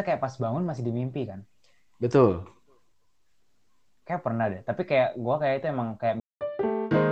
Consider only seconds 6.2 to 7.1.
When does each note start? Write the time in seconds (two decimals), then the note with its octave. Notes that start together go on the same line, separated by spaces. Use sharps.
6.41 D5
6.59 A3 G4
6.91 D#3 G#3 A#3 D#4 C5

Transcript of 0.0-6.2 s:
kayak pas bangun masih di mimpi kan? Betul. Kayak pernah deh. Tapi kayak gue kayak itu emang kayak